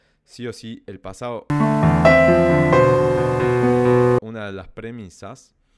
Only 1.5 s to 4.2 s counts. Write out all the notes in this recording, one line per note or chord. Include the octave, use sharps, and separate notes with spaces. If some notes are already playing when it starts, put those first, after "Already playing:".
Already playing: D3
A3
E2
C4 E5
F3
D3
B2 C5
B2
B2
B2
B3
B2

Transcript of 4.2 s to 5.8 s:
una de las premisas,